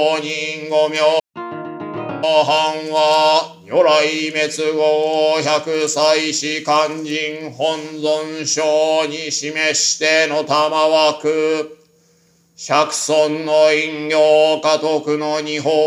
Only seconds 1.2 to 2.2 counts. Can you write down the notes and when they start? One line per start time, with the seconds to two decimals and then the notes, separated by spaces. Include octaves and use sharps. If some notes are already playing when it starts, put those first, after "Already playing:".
1.36 A#3 F4
1.51 D#3
1.65 D#3
1.80 D#3 G#3
1.94 A#2 G3 B3 D#5
2.09 D3 G3 C#4